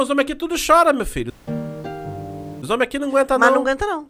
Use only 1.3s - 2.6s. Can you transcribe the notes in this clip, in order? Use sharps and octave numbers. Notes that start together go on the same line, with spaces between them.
D#3 G3 A#3
G4 F5
G1